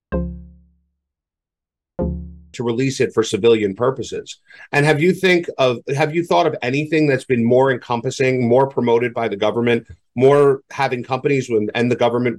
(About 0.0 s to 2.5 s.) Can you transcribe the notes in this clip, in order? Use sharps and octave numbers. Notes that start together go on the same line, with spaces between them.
C#2 C#3 F3 C5
D2 C#3 F3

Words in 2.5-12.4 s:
to release it for civilian purposes. And have you think of have you thought of anything that's been more encompassing, more promoted by the government, more having companies and the government